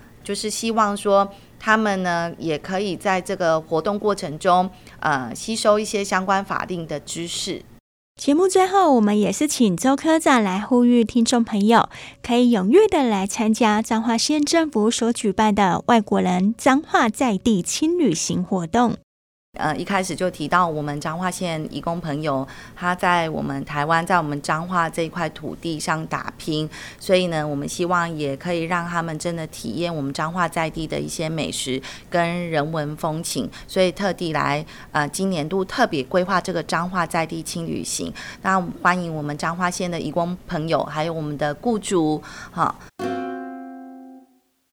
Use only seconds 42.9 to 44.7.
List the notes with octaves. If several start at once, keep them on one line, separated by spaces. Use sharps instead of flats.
C4 F4 F#4